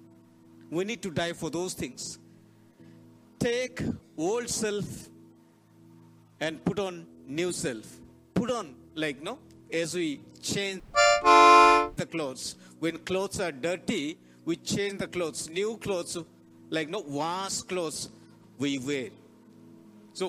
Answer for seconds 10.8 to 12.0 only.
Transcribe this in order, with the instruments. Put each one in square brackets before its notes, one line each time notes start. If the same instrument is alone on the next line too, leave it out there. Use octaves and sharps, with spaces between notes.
[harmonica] D5 F5
D4 F4 A4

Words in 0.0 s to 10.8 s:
We need to die for those things. Take old self and put on new self. Put on, like, no, as we change